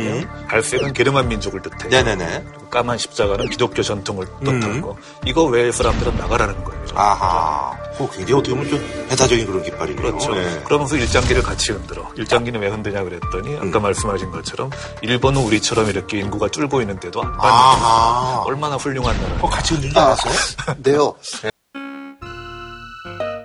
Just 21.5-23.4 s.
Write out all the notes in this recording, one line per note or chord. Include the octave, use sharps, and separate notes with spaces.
C#4
E1 A#2 F4 E6 F#6
G1 F3
A#3 D#5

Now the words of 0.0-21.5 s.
음. 갈색은 게르만 민족을 뜻해요. 네네네. 까만 십자가는 기독교 전통을 음. 뜻하고 이거 외 사람들은 나가라는 거예요. 아하. 그거 굉장히 어떻게 보면 좀 배타적인 그런 깃발이네요. 그렇죠. 예. 그러면서 일장기를 같이 흔들어. 일장기는 왜 흔드냐 그랬더니 음. 아까 말씀하신 것처럼 일본은 우리처럼 이렇게 인구가 줄고 있는데도 안. 받는 얼마나 훌륭한 나라. 그거 같이 흔들지 아, 않았어요? 네요. 예.